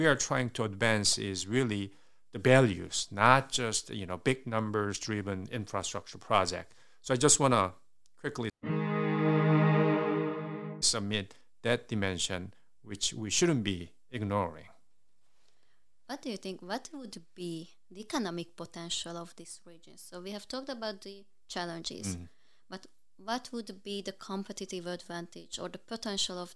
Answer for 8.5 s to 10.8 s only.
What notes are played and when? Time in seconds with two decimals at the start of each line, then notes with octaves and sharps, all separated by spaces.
8.63 D#3 G#3